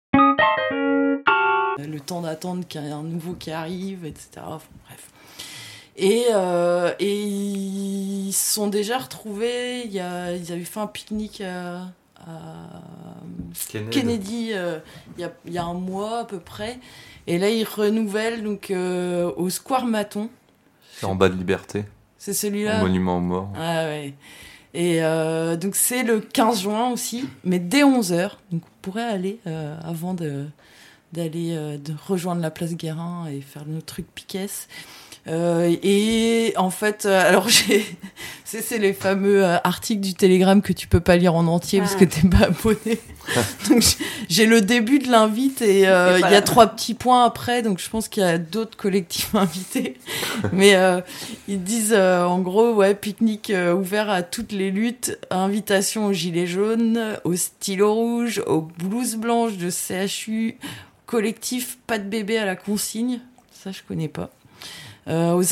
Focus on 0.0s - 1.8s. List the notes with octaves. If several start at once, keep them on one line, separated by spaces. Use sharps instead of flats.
C#4 D#6
D#5 E5 A5 C6
C5 D#5
C#4 A#4
F#4 G4 A5 C#6 F6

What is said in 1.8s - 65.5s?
a le temps d'attendre qu'il y ait un nouveau qui arrive etc bref et, euh, et ils se sont déjà retrouvés il y a, ils avaient fait un pique-nique à, à Kennedy. Kennedy euh, il y, a, il y a un mois à peu près et là ils renouvellent donc euh, au Square Maton C'est en bas de Liberté. c'est celui-là monument aux morts. ah ouais. Et euh, donc c'est le 15 juin aussi, mais dès 11h. Donc on pourrait aller euh, avant de d'aller euh, de rejoindre la place Guérin et faire nos trucs piquets. Euh, et en fait, euh, alors j'ai, c'est, les fameux euh, articles du Télégramme que tu peux pas lire en entier parce Ah. que t'es pas abonné. donc j'ai- le début de l'invite et euh, il y a trois petits points après, donc je pense qu'il y a d'autres collectifs invités. Mais euh, ils disent euh, en gros, ouais, pique-nique ouvert à toutes les luttes, invitation aux gilets jaunes, aux stylos rouges, aux blouses blanches de CHU, collectif pas de bébé à la consigne, ça je connais pas. Euh, aux